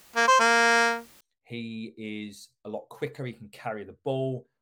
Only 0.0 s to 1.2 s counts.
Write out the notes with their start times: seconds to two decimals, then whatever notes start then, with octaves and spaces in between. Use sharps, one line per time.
0.16 A#3
0.28 C5
0.40 A#3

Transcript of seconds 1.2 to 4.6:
he is a lot quicker. He can carry the ball.